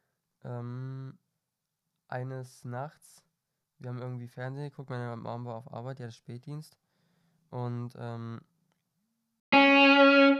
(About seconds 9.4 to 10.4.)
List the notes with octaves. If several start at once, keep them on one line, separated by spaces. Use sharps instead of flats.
C#4